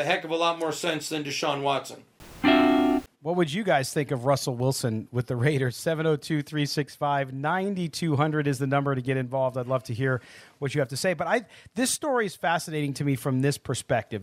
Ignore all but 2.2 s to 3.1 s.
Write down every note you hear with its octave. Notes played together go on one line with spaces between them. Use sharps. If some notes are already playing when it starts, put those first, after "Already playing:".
C4 D4 F4 F#4 E5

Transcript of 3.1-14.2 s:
What would you guys think of Russell Wilson with the Raiders? 702 365 9200 is the number to get involved. I'd love to hear what you have to say. But I, this story is fascinating to me from this perspective.